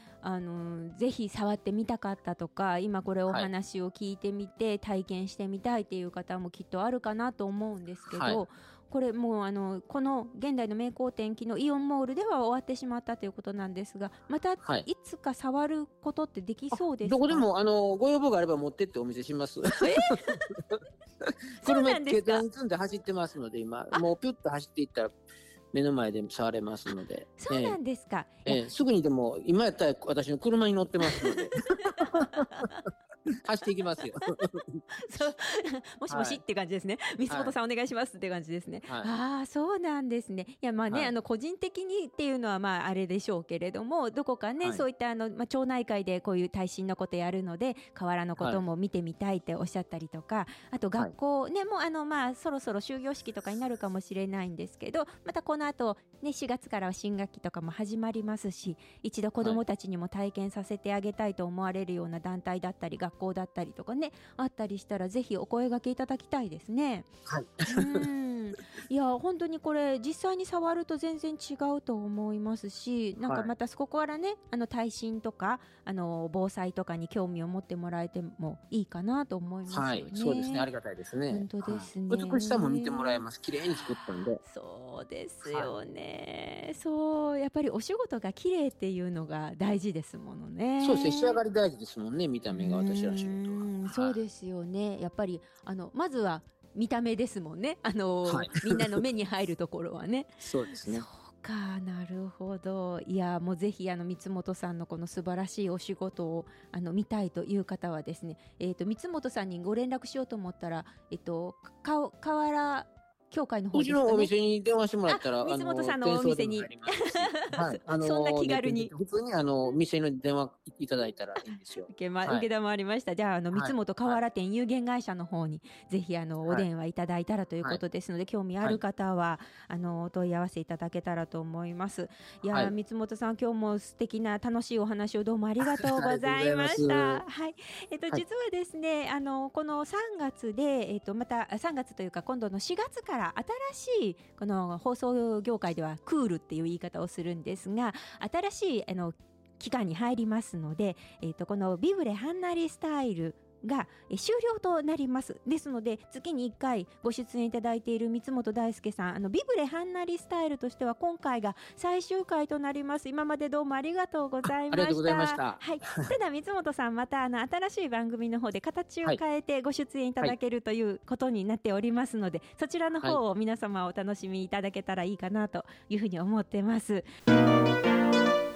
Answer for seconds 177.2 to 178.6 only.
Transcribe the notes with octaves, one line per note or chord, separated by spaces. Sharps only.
B2 A#3 D#4 B4
D5
B4
F3 A#3 D4 A#4
B4
D5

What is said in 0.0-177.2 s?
あのーぜひ触ってみたかったとか今これお話を聞いてみて、体験してみたいっていう方もきっとあるかなと思うんですけど、はい。これもうあのこの現代の名工展機のイオンモールでは終わってしまったということなんですがまたはい。いつか触ることってできそうですか？どこでもあのご要望があれば持ってってお見せします。そうなんですか？積んで走ってますので今もうピュッと走っていったら目の前で触れますので。そうなんですか、ええ。ええ。すぐにでも今やったら私の車に乗ってますので走っていきますよ。そうもしもしはいって感じですね。三本さんお願いしますって感じですね。はいああそうなんですね。いやまあね、はいあの個人的にっていうのはまああれでしょうけれどもどこかね、はいそういったあのまあ町内会でこういう耐震のことやるので河原のことも見てみたいっておっしゃったりとか、あと学校ね、もうあのまあそろそろ終業式とかになるかもしれないんですけどまたこの後ね4月からは新学期とかも始まりますし一度子どもたちにも体験させてあげたいと思われるような団体だったり学校だったりとかねあったりしたらぜひお声掛けいただきたいですね。はいうんいや本当にこれ実際に触ると全然違うと思いますしなんかはいまたそこからね、あの耐震とかあの防災とかに興味を持ってもらえてもいいかなと思いますよね。はい、そうですね。ありがたいですね。本当ですねはい美しさも見てもらえます。綺麗に作ったんで。そうですよね、そうやっぱりお仕事が綺麗っていうのが大事ですものね。そうですね。仕上がり大事ですもんね。見た目が私ら仕事うんは。そうですよねやっぱりあのまずは見た目ですもんねあの、はいみんなの目に入るところはね。そうですね。そうかなるほどいやもうぜひあの三本さんのこの素晴らしいお仕事をあの見たいという方はですね、えー、と三本さんにご連絡しようと思ったら、えっと、か河原協会の方うちですかね。のお店に電話してもらったら、あ三本さんのお店に。はい、あのそんな気軽に。普通にあの店に電話いただいたらいいんですよ。受けま、はい。受けまりました。じゃあ、あの、はい。三本河原店有限会社の方に、ぜひ、あの、はい。お電話いただいたらということですので、興味ある方は、あの、お問い合わせいただけたらと思います。いや三本さん、今日も素敵な楽しいお話をどうもありがとうございました。はい。えっと、はい。実はですね、あの、この3月で、えっと、また、あ3月というか、今度の4月から 新しい、この放送業界ではクールっていう言い方をするんですが、新しい、あの、期間に入りますので、えー、とこのビブレハンナリスタイルがえー終了となります。ですので月に1回ご出演いただいている三本大輔さんあのビブレハンナリスタイルとしては今回が最終回となります。今までどうもありがとうございました。あありがとうございました。はい、ただ三本さんまたあの新しい番組の方で形を変えてご出演いただけるということになっておりますので、そちらの方を皆様お楽しみいただけたらいいかなというふうに思ってます。